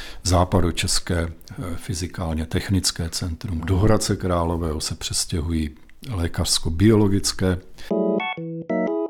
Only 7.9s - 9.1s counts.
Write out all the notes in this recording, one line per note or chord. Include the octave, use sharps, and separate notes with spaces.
F#3 G3 A3 E4 G#4
F#5 A5 C#6
E3
F#3 A#3 D#4 E5
E4 G#4